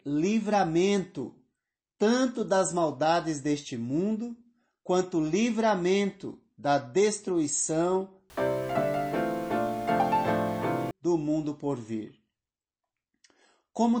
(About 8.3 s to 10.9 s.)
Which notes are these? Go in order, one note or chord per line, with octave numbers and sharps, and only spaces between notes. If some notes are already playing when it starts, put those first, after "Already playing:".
C3 G3 C4 E4 D5
F5
D3 G3 D4 E5
F5
E3 A3 C4 F4
A#2 A3 D4 F4
C3 F3 A3 D4 F5
G5
A5
A2 F3 A3 D4 C5
C3 E3 A3 D4 F4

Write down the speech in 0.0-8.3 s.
livramento tanto das maldades deste mundo, quanto livramento da destruição